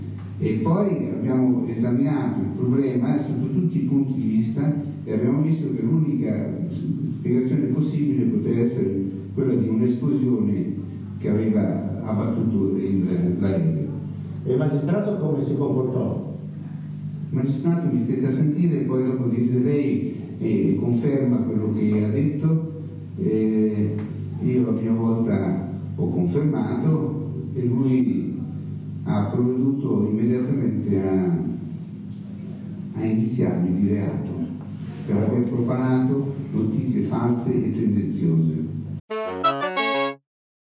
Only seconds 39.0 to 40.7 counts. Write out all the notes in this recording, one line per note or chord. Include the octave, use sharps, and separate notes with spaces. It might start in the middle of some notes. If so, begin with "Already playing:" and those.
A3
F#2
C#3 E4 E5
F#3 D4 D5
A3 C#4 C#5
C#3